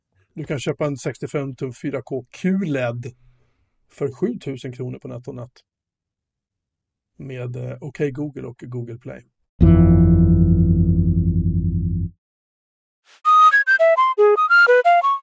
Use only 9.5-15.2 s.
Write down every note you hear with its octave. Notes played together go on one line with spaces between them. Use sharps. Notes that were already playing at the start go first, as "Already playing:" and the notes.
G1 F2 E3
D#6
G#6
G6
E5
C6
G#4
D#6
F6
B4
F5
C#6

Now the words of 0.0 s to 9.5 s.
Du kan köpa en 65 tum 4K QLED för 7000 kronor på NetOnNet. Med eh, OK Google och Google Play.